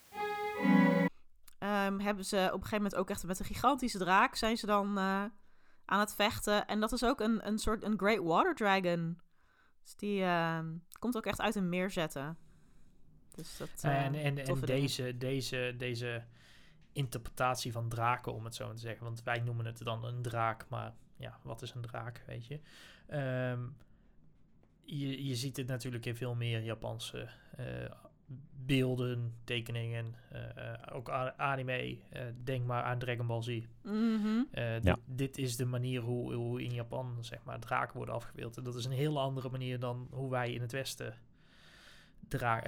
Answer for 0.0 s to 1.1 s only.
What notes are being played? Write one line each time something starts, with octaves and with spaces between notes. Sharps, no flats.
G#4
F3 G3 B3 C#4 B4 C#5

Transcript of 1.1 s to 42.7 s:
ehm, hebben ze op een gegeven moment ook echt met een gigantische draak zijn ze dan eh, aan het vechten. En dat is ook een, een soort een Great Water Dragon. Dus die ehm, komt ook echt uit een meer zetten. Dus dat, uh, en en, en deze, deze, deze interpretatie van draken, om het zo te zeggen. Want wij noemen het dan een draak, maar ja, wat is een draak, weet je? Um, je, je ziet het natuurlijk in veel meer Japanse uh, beelden, tekeningen, uh, ook anime. denk maar aan Dragon Ball Z. Mm -hmm. ja. dit, dit, is de manier hoe, hoe in Japan zeg maar, draken worden afgebeeld. En dat is een hele andere manier dan hoe wij in het Westen draken.